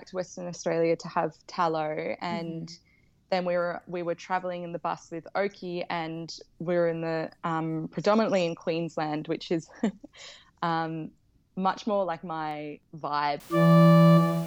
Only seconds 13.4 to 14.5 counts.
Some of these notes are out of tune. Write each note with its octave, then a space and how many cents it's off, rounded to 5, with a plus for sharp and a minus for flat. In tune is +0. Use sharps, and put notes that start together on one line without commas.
E3 +20 D5 -10